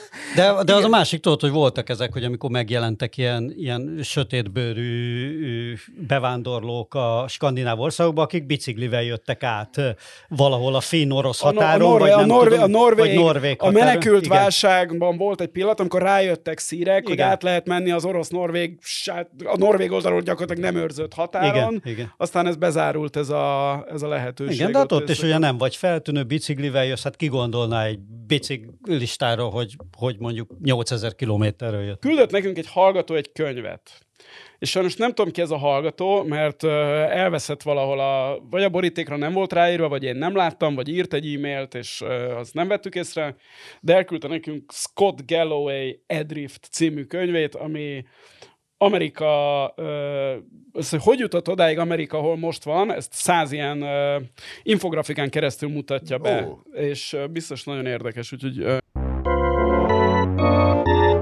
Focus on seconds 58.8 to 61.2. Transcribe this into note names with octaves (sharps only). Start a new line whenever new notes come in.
C2
C#2 F4 B4 C5
F#3 A3
F#2 A4 B4 B5
F3 A#3 D4 D#5 C#6
F2 D4 F4 G#4 A5 A#5